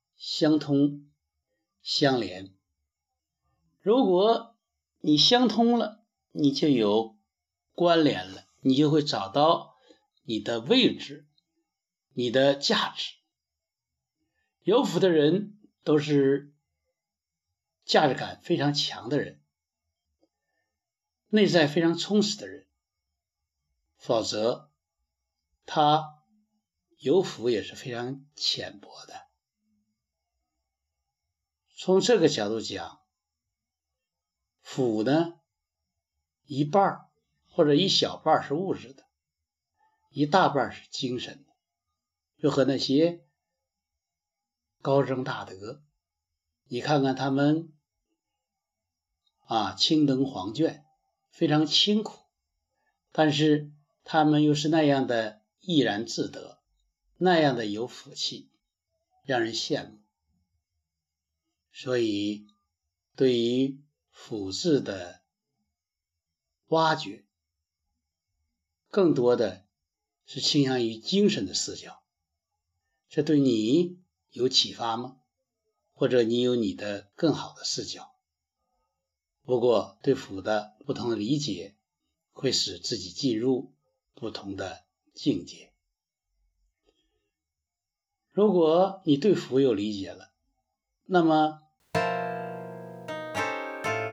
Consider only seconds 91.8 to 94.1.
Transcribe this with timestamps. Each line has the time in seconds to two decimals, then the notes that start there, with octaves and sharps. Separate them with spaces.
91.95 B2 F3 A#3 E4 C5 A5
93.08 D#4
93.35 C#4 D#4 G4 A4 C5
93.84 A2 F4 A4